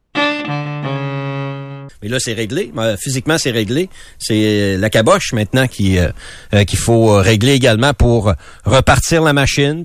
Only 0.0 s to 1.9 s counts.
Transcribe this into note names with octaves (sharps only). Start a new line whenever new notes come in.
D4
D3
C#3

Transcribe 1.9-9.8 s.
Mais là, c'est réglé. Euh, Physiquement, c'est réglé. C'est euh, la caboche maintenant qui euh, qu'il faut régler également pour repartir la machine.